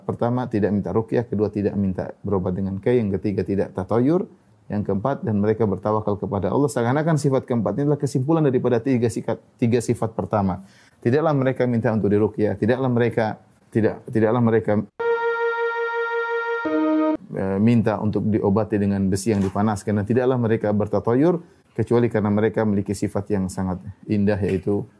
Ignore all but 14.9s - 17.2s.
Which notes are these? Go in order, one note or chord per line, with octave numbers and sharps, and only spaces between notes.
A#4
D#4